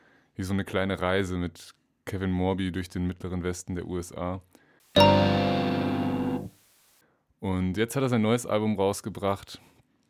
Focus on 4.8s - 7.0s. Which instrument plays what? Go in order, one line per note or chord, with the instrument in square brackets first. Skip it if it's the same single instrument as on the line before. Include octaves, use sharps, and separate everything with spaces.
[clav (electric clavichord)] G1 G2 F3 [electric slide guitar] B3 C4 F4 [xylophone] D5 A#5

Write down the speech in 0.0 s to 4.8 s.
wie so eine kleine Reise mit Kevin Morby durch den mittleren Westen der USA.